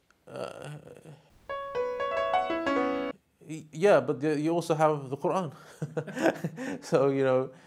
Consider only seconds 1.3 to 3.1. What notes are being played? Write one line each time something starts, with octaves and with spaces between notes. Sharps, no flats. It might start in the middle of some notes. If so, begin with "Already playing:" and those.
C#5
B4
C#5
E5
C#5
F#5
E4
C#4
B3